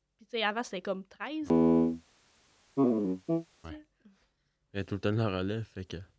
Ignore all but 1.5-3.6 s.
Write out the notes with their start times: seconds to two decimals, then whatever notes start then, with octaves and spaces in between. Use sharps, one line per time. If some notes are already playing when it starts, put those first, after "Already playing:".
Already playing: E2
2.77 C#3
2.84 B2
2.91 A2
2.98 G#2
3.05 F#2
3.29 E3